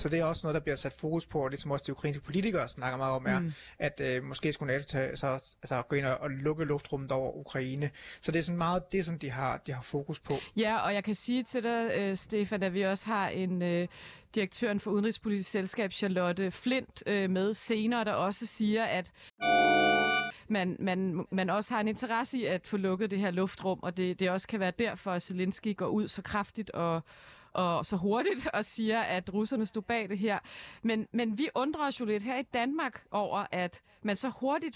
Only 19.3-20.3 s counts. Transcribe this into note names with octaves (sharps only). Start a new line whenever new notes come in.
D2 G#2 F5 F#5 D6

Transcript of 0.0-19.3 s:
Så det er også noget, der bliver sat fokus på, og det som også de ukrainske politikere snakker meget om, er, mm. at øh, måske skulle NATO tage, så, altså, gå ind og, og lukke luftrummet over Ukraine. Så det er sådan meget det, som de har, de har fokus på. Ja, og jeg kan sige til dig, øh, Stefan, at vi også har en... Øh, direktøren for Udenrigspolitisk Selskab, Charlotte Flint, øh, med senere, der også siger, at